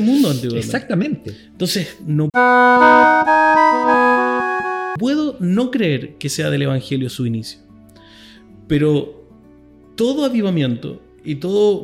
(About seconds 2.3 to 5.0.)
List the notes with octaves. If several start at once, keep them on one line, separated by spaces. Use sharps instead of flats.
B3 F#5
D#4 F#5
D#4 G#5
B5
B3
G#5
F#4
F#4